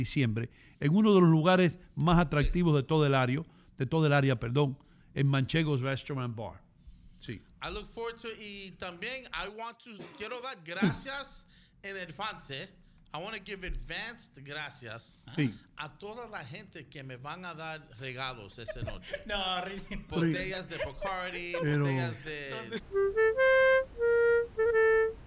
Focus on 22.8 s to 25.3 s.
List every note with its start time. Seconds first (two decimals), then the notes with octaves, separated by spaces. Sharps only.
22.94 G4
23.15 A4
23.35 C5
23.97 A#4
24.58 A4
24.66 A#4
24.72 A4